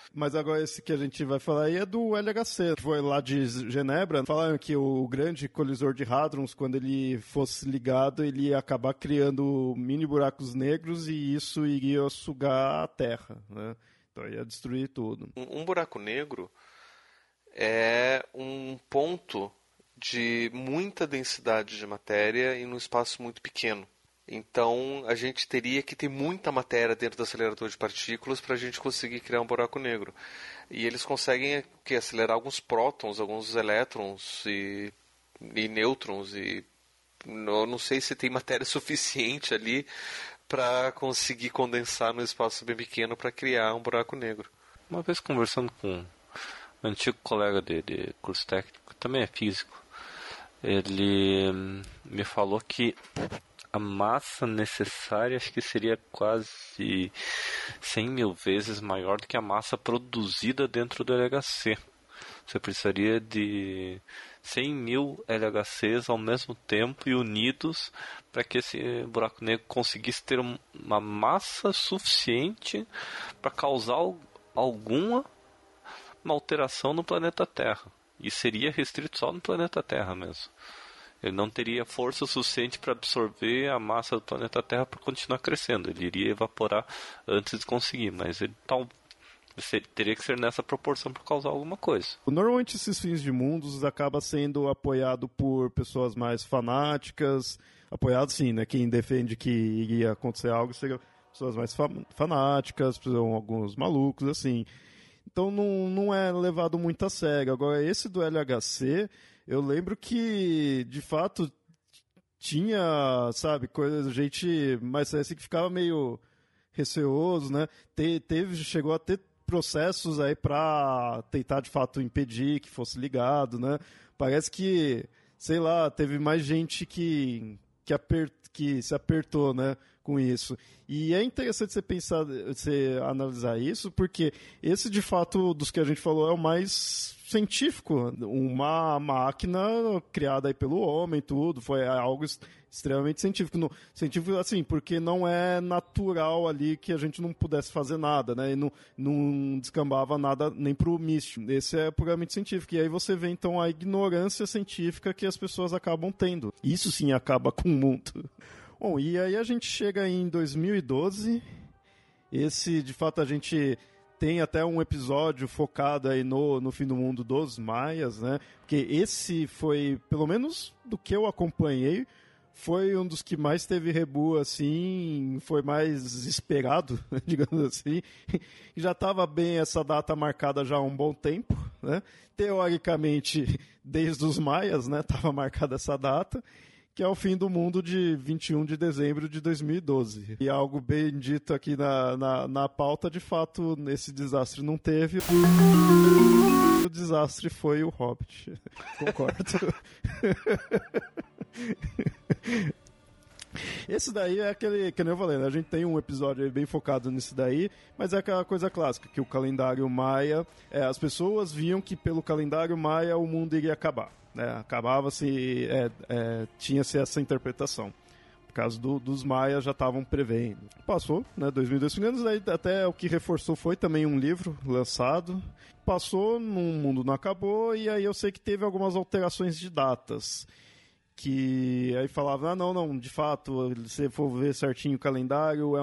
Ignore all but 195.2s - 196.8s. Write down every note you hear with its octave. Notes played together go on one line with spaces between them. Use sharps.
F3 F4
F3 F#4
F3 G4
D#4 F#4
F3 F4
F#4
A#3
A#3
G4
C#4 F#4
E4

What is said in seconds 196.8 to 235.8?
o desastre foi o Hobbit. Concordo. Esse daí é aquele, que nem eu falei, né? a gente tem um episódio bem focado nisso daí, mas é aquela coisa clássica, que o calendário maia, é, as pessoas viam que pelo calendário maia o mundo iria acabar. Né? Acabava-se, é, é, tinha-se essa interpretação caso do, dos maias já estavam prevendo. Passou, né, 2002 anos, aí até o que reforçou foi também um livro lançado. Passou, num mundo não acabou, e aí eu sei que teve algumas alterações de datas. Que aí falava, ah, não, não, de fato, se for ver certinho o calendário, é